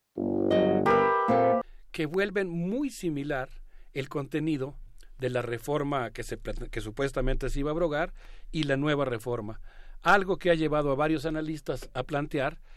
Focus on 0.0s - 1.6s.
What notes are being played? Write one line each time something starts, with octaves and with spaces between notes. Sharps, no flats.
G1
F#3 D#5
G4 A#4 B4 E5
A#2 A#3 C4 A4 C5 F5